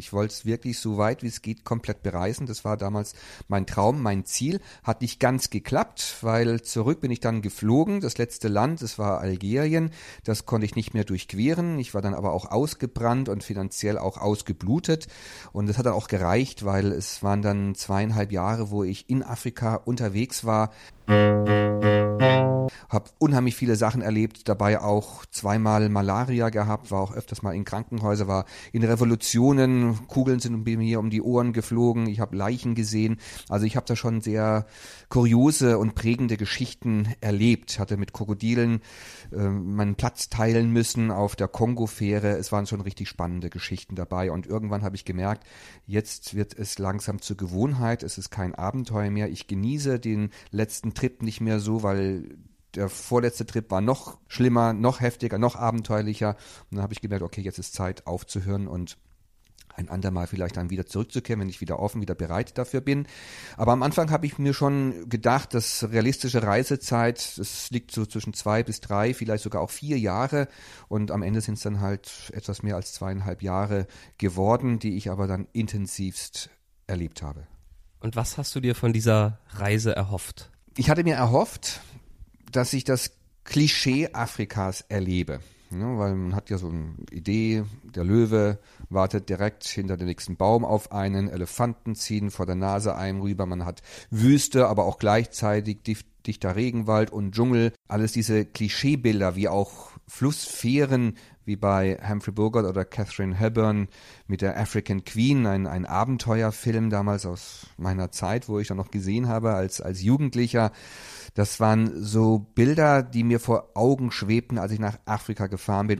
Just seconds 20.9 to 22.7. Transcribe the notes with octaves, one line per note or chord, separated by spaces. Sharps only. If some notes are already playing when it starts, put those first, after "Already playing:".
G#2
G#2
G#2
C3